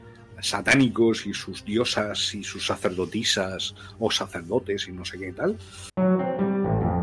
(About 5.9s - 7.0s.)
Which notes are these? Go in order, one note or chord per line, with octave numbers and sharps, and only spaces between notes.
F#3
C4
G3
A1
F2